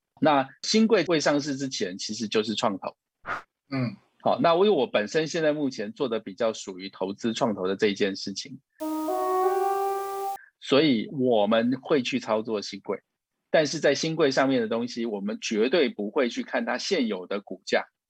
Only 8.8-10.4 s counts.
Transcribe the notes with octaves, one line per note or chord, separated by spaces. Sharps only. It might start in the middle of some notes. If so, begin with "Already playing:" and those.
Already playing: D#4
F#4
G4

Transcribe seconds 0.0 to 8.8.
那新贵未上市之前，其实就是创投。嗯，好，那因为我本身现在目前做的比较属于投资创投的这一件事情，